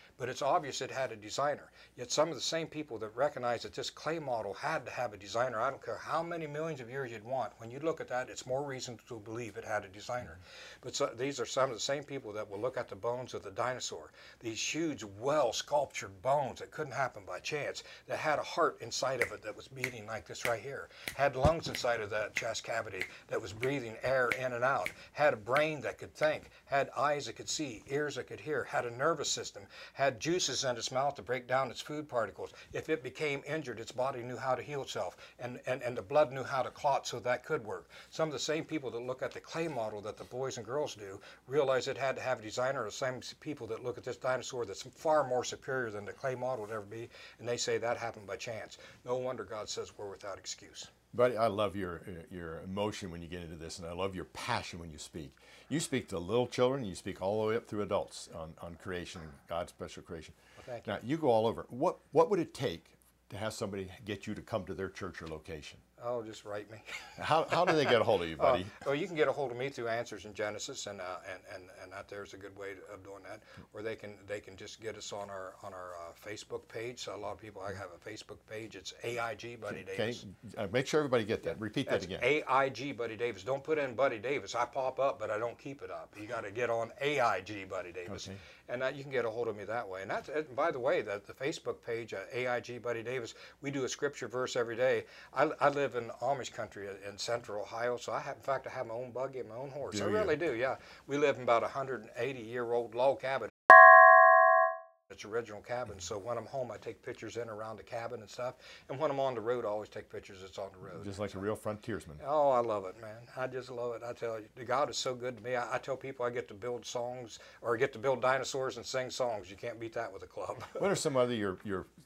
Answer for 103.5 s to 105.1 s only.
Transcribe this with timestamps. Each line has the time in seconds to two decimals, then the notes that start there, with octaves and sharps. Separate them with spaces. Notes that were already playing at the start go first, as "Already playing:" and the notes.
103.70 E5 F#5 C6 C#6 G#6 A#6